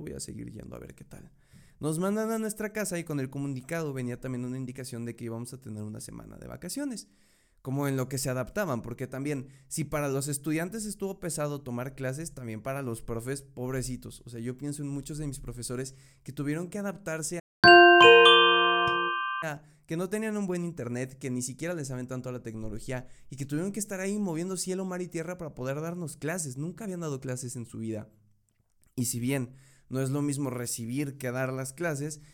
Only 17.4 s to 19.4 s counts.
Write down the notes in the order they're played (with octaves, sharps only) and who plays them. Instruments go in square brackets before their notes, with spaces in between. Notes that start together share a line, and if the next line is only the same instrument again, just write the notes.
[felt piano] F4 [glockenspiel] G6 F7
[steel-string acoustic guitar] F3 A#4 [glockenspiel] C6 D#7 F7
[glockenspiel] D6 G7